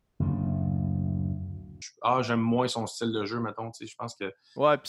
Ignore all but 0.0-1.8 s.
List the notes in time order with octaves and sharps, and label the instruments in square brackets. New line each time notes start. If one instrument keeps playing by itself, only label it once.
[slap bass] F#1 D2 A2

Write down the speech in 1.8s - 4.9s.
ah j'aime moins son style de jeu mettons tu sais je pense que ouais puis